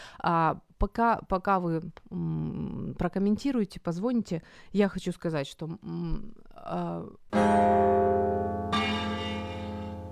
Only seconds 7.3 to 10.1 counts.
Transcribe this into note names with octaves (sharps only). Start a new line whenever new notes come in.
F2 G#2 G4 G#4 D#5
G#3 D6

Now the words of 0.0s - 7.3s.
А, пока, пока вы м, прокомментируете, позвоните, я хочу сказать, что м, а,